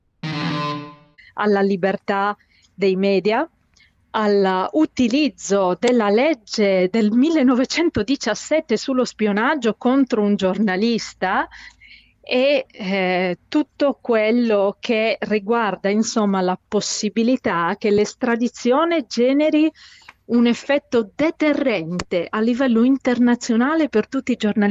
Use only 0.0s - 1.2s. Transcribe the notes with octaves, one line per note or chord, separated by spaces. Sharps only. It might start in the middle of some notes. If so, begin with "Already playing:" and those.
D#3
D3
E2
D3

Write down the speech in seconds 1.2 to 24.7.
alla libertà dei media, all'utilizzo della legge del 1917 sullo spionaggio contro un giornalista e eh, tutto quello che riguarda insomma la possibilità che l'estradizione generi un effetto deterrente a livello internazionale per tutti i,